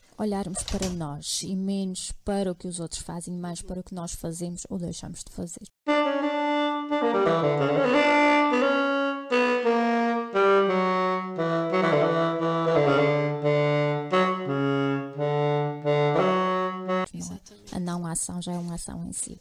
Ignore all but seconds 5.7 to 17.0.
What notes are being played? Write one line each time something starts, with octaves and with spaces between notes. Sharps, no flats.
D4
C#4
D4
D4
A#3
G3
E3
D3
C#3
D3
C#4
B3
D4
B3
C#4
B3
A#3
G3
F#3
E3
F#3
E3
D3
E3
E3
E3
D3
C#3
D3
D3
F#3
C#3
D3
D3
E3
F#3
F#3